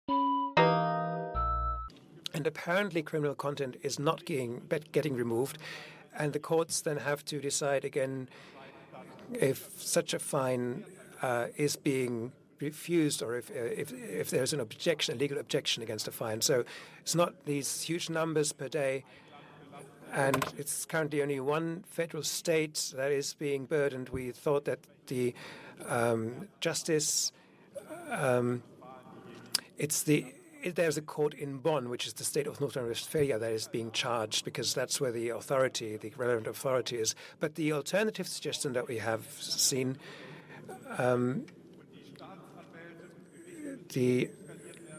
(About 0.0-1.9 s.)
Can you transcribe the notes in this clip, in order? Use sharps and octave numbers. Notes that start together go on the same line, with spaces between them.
C#4 B5
E3 A#3 D#4 G4 B4 D#6
A#1 E6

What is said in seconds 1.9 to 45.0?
and apparently criminal content is not getting, getting removed, and the courts then have to decide again if such a fine uh, is being refused or if, if, if there's an objection, a legal objection against a fine. So it's not these huge numbers per day and it's currently only one federal state that is being burdened. We thought that the um, justice, um, it's the there's a court in Bonn, which is the state of North Rhine-Westphalia, that is being charged because that's where the authority, the relevant authority, is. But the alternative suggestion that we have seen, um, the